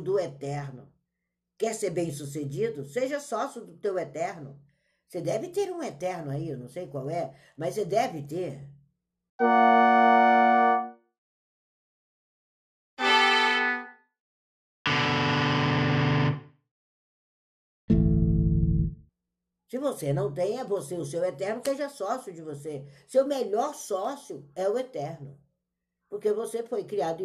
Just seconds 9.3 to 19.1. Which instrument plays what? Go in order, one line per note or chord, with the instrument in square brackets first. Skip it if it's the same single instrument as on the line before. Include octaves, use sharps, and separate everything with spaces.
[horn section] A#3 F4 A#4 D5 F#5
[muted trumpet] B3 [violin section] G4 A4
[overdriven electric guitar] B2 D3
[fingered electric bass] D1 G1 E3 A3